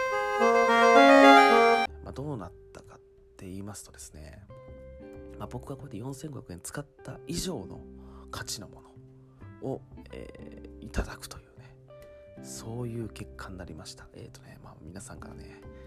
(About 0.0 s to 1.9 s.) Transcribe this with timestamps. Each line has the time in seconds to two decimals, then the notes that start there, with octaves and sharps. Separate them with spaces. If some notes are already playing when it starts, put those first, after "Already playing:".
Already playing: C5
0.12 G#4
0.40 A#3 C5
0.54 C5
0.67 A#3 A#4
0.81 C5
0.95 C#4 F5
1.08 D#5
1.22 G#4 F5
1.36 G5
1.50 A#3